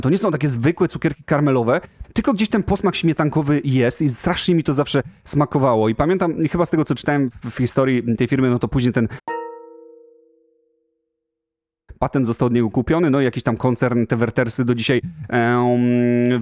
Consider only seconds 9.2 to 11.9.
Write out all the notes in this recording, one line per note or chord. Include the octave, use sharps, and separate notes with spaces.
E4 A#4 B4 A#5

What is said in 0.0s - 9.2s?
To nie są takie zwykłe cukierki karmelowe, tylko gdzieś ten posmak śmietankowy jest i strasznie mi to zawsze smakowało. I pamiętam, chyba z tego co czytałem w historii tej firmy, no to później ten